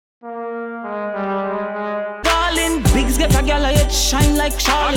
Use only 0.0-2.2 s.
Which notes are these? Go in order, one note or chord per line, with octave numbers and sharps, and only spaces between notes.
A#3
G#3
G3
G#3
G#3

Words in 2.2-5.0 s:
Garland. Bigs get a gal a head shine like Charlie.